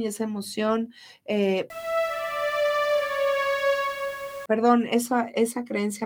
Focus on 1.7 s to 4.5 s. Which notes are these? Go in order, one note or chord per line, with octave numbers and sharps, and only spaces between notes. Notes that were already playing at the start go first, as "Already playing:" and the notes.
Already playing: E5
D5
C#5